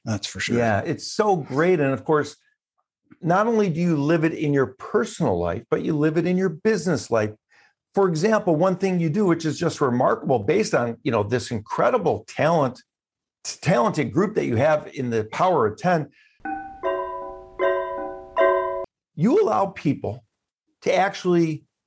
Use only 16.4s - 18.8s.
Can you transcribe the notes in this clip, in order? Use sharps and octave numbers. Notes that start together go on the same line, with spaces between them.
C#4
F#4 C#5 E5 B5
C#4
F#4 C#5 E5 B5
C#4
F#4 C#5 E5 B5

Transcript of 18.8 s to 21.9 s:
you allow people to actually